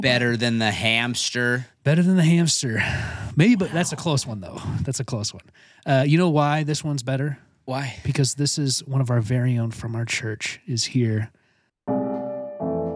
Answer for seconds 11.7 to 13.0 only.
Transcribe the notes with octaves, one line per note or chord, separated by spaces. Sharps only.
C2 C3 G#3 D5
F2 E3 A3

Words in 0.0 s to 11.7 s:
Better than the hamster? Better than the hamster. Maybe, but that's a close one though. That's a close one. Uh, you know why this one's better? Why? Because this is one of our very own from our church is here.